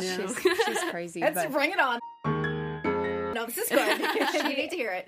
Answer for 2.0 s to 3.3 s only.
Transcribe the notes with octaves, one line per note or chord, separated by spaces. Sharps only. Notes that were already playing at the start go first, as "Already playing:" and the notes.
Already playing: A#5
D#2 D#3 G#3 C#6
G#6
F2 F3 G#3 C#7
A#6